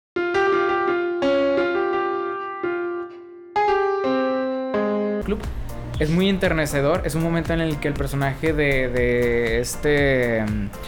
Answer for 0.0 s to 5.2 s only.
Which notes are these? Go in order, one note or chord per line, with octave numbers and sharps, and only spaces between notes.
F4
G4
G4
F4
G4
F4
C#4
F4
G4
G4
F4
G#4
G4
C4
G#3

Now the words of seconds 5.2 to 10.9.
Club es muy enternecedor. Es un momento en el que el personaje de, de este mm,